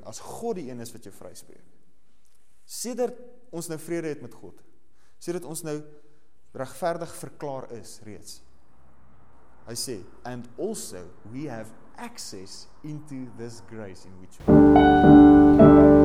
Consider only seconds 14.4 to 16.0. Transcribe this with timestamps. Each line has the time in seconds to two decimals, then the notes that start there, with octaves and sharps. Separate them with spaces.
14.47 D2 D3 G3 D4
14.76 F#5
15.03 D2 D3 G3 D4
15.58 D2 D3 G3 D4 E5
15.77 D5